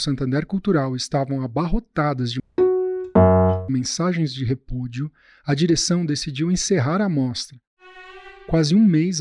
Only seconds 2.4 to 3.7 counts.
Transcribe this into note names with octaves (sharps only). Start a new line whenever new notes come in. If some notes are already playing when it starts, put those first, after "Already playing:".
F#4
F#2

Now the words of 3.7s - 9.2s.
mensagens de repúdio, a direção decidiu encerrar a mostra, quase um mês